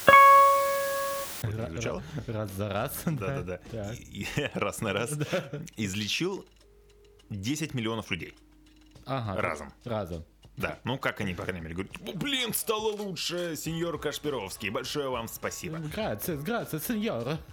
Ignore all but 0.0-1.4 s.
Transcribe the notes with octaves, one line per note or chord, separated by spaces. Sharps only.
C#5 C#6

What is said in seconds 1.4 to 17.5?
бы это звучало. Раз за раз. Да-да-да. Раз на раз. Излечил 10 миллионов людей. Ага. Разом. Разом. Да, ну как они, по крайней мере, говорят, блин, стало лучше, сеньор Кашпировский, большое вам спасибо. Грация, грация, сеньор.